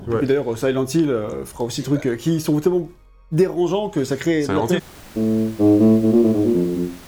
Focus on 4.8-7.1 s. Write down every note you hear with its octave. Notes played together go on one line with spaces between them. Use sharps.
A2
G#2
A2
A2
A#2
A2
G#2
A#2
F2
F2
F2